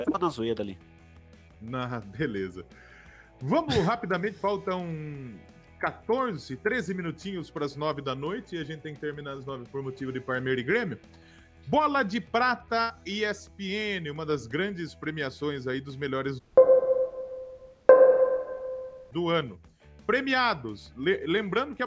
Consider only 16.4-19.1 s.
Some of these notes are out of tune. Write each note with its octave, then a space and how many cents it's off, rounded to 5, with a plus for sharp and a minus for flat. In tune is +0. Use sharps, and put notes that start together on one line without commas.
C5 -15
C5 -20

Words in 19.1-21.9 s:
do ano. Premiados, Le lembrando que a